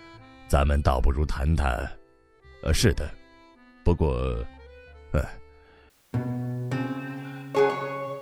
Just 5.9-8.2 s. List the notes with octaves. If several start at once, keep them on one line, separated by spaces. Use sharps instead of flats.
B2
C#3 C4
F#3 G#4 C#5
C#5